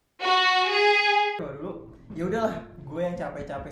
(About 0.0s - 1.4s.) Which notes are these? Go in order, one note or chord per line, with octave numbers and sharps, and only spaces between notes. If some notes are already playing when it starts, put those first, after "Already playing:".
F#4
G#4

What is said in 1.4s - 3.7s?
bahwa dulu ya udahlah, gue yang capek-capek